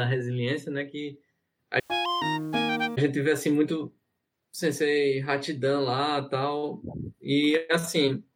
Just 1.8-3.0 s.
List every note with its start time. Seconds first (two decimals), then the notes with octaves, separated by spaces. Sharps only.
1.90 F4 G#5
2.05 C6
2.22 D#3 A#5
2.53 A#3 G#5
2.69 G5
2.79 G5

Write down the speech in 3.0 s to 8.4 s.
gente vê assim muito sensei Hatidan lá tal. E assim,